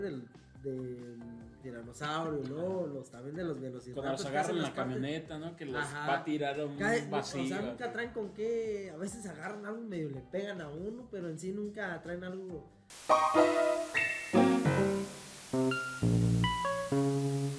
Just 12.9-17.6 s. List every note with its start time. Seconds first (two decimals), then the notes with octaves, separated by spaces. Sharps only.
13.09 D#5 G5 A#5 C6 C#6 D#6
13.34 D#4 F4 B4 D#5 E5
13.94 A6 A#6 C7 C#7 E7
14.33 F#3 A#3 C4
14.65 F#1
14.77 G3
15.53 C3
15.71 F6
16.02 A#1
16.44 B5
16.65 C#5
16.92 C#3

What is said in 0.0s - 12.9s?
del, del tiranosaurio, ¿no? Los, también de los velociraptors. Cuando los agarran en la camioneta, ¿no? Que los va a tirar a un cae, vacío. O sea, nunca traen con qué... A veces agarran algo medio le pegan a uno, pero en sí nunca traen algo